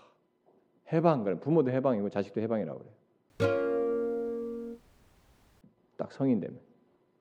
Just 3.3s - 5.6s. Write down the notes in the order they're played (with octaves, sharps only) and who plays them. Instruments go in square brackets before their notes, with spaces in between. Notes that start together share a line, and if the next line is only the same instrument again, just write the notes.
[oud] A#3 C#4 F4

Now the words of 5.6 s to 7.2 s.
딱 성인 되면